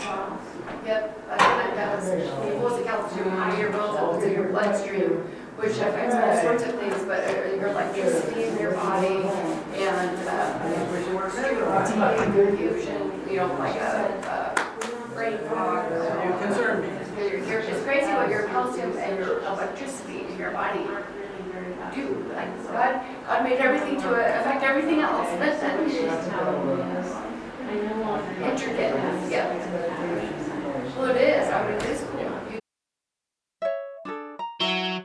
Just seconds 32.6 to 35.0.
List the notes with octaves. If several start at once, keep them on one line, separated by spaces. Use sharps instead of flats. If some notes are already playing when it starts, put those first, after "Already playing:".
C#5 E5
D4 G#4 A4
A#5
F#3 E4 F#5